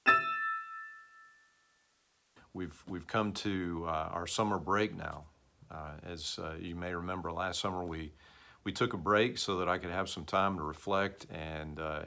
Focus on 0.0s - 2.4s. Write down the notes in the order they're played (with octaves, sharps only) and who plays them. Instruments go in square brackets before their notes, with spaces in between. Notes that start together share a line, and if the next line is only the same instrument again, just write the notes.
[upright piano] E6 A6 D#7 E7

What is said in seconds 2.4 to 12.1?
We've, we've come to uh, our summer break now. Uh, as uh, you may remember, last summer we, we took a break so that I could have some time to reflect and, uh,